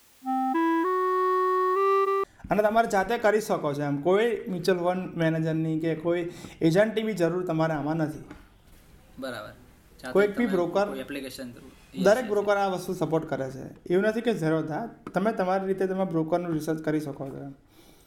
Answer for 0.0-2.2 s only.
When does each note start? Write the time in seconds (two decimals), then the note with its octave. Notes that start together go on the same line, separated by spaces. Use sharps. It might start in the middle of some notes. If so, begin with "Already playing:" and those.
0.24 C4
0.54 E4
0.84 F#4
1.76 G4
2.07 G4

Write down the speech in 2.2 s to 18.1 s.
અને તમારે જાતે કરી શકો છો એમ. કોઈ મ્યુચ્યુઅલ ફંડ મેનેજરની કે કોઈ એજન્ટની બી જરૂર તમારે આમાં નથી. બરાબર. કોઈક બી બ્રોકર એપ્લિકેશન દરેક બ્રોકર આ વસ્તુ સપોર્ટ કરે છે. એવું નથી કે ઝેરો થાય તમે તમારી રીતે તમે બ્રોકરનું રિસર્ચ કરી શકો છો એમ.